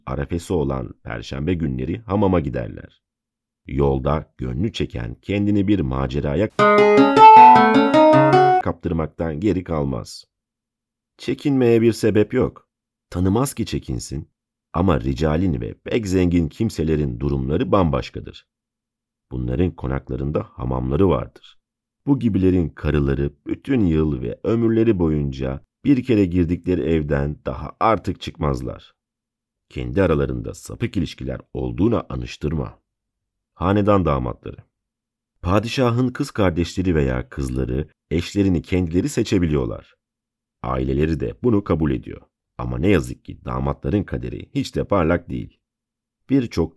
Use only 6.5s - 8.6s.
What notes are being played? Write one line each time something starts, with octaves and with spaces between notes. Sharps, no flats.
G#3
G#4
C#4
A4
B3
A3
C#4
D#4
C#3
F#4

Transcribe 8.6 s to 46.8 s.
kaptırmaktan geri kalmaz. Çekinmeye bir sebep yok. Tanımaz ki çekinsin. Ama ricalin ve pek zengin kimselerin durumları bambaşkadır. Bunların konaklarında hamamları vardır. Bu gibilerin karıları bütün yıl ve ömürleri boyunca bir kere girdikleri evden daha artık çıkmazlar. Kendi aralarında sapık ilişkiler olduğuna anıştırma. Hanedan damatları Padişahın kız kardeşleri veya kızları eşlerini kendileri seçebiliyorlar. Aileleri de bunu kabul ediyor. Ama ne yazık ki damatların kaderi hiç de parlak değil. Birçok